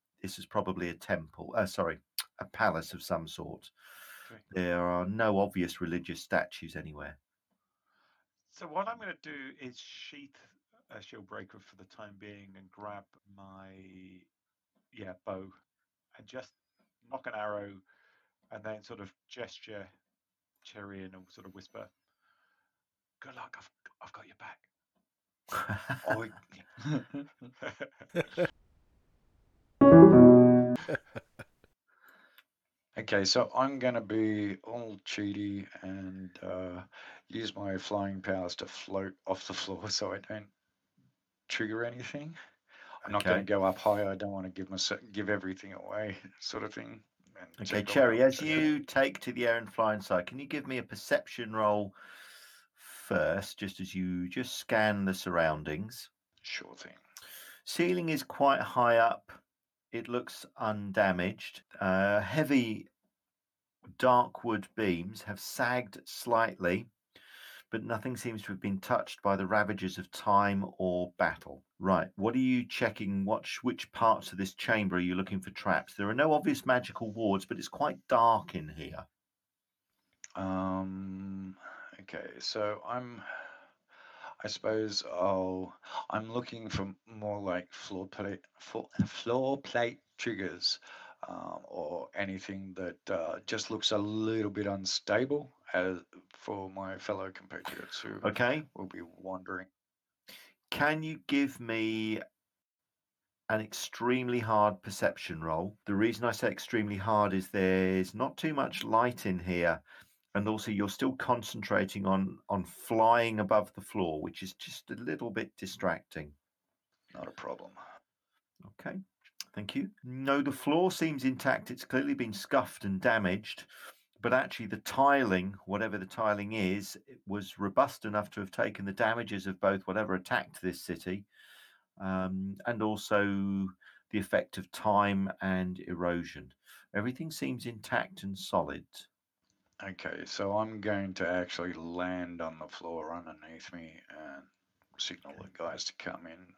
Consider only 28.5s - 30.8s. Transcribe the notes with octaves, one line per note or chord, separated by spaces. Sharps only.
C#4
E3
G3
B2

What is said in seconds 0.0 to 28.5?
this is probably a temple. Uh, sorry, a palace of some sort. Okay. There are no obvious religious statues anywhere. So what I'm going to do is sheath a shield breaker for the time being and grab my yeah bow and just nock an arrow and then sort of gesture Cherry and sort of whisper, "Good luck. I've I've got your back." oh,